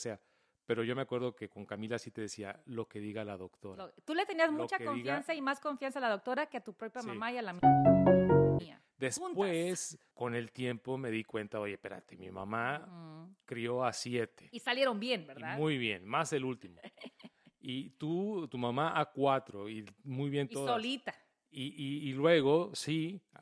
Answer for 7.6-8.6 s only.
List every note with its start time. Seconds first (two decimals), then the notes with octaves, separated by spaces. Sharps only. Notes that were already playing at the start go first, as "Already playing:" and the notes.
7.62 C#3 F#5
7.85 F#2 E5
8.06 F#3 C#5
8.29 F#1 A#4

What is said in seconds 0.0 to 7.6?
sea. Pero yo me acuerdo que con Camila sí te decía lo que diga la doctora. Lo- tú le tenías Lo mucha que diga- confianza y más confianza a la doctora que a tu propia Sí, mamá y a la sí.